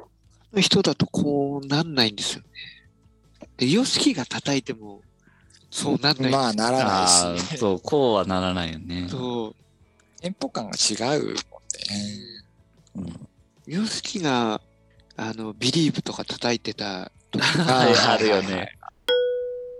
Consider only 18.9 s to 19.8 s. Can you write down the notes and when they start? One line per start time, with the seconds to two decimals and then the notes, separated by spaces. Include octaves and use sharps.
19.09 B4